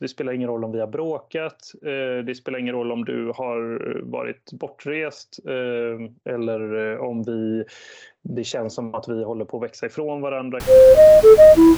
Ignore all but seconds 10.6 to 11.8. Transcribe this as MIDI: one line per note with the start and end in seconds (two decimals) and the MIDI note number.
10.68 10.96 72
10.96 11.19 75
11.23 11.33 69
11.38 11.54 75
11.56 11.72 64